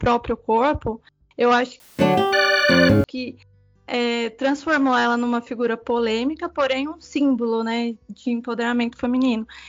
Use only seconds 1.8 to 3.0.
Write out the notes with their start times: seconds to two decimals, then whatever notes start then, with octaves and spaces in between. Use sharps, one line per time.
1.99 D3 F#3 D4
2.17 G4
2.33 D5 F#6
2.69 F2
2.89 G#2 C#3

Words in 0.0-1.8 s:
próprio corpo, eu acho